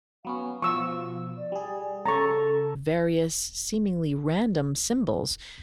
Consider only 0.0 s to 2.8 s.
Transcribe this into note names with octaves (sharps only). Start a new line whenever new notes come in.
F#3 B3 C#4 F5
B2 F3 C#6 E6
D5
G3 G#4
C#3 A4 A5 A#5 C#6